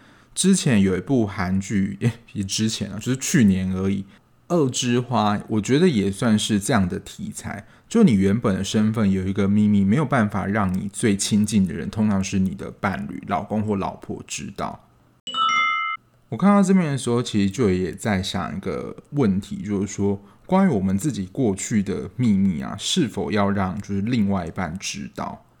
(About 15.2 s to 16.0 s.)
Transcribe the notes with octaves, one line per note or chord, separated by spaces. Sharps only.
F#7
E6
D#6
C7
D#6